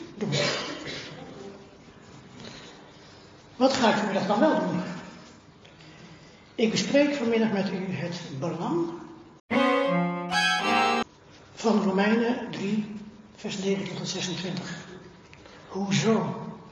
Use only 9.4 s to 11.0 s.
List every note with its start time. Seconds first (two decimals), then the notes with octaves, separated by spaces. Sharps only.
9.51 B3 C#4 C5
9.89 F3
10.32 F#5 G#5 E6 G6 G#6
10.63 G#2 G#3 A#3 G4 E6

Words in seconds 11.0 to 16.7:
van Romeinen 3, vers 19 tot 26. Hoezo